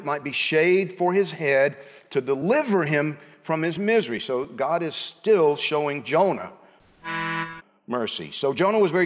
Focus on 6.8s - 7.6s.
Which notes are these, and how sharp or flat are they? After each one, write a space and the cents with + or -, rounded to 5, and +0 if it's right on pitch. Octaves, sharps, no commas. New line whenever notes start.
E3 -5 G#3 +0 E4 +5